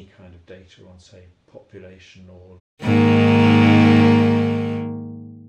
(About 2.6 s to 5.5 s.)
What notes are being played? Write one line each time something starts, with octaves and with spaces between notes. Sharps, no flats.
G#2 D#3 A#3